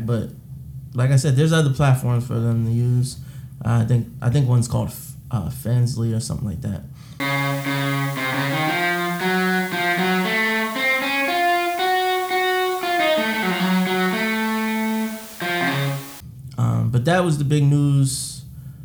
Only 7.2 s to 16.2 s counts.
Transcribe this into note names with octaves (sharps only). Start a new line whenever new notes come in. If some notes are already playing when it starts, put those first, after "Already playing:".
Already playing: C#3
C#3
C3
C#3
D#3
F3
F#3
F3
F#3
A3
C4
C#4
F4
F#4
F#4
F4
D#4
A3
A3
F#3
F3
F#3
F#3
A3
F3
C3
C#3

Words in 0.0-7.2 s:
But like I said, there's other platforms for them to use. Uh, I think I think one's called uh, Fansly or something like that.